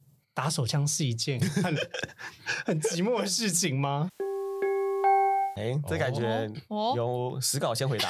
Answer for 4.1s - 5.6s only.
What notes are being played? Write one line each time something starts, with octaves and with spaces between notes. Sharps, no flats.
G4
G4
G5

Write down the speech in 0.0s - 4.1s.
打手枪是一件很很寂寞的事情吗？